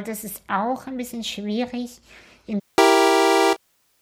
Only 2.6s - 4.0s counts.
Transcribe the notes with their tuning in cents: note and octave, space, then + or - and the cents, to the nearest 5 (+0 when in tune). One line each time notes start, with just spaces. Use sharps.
E4 +0 G4 +0 A#4 +0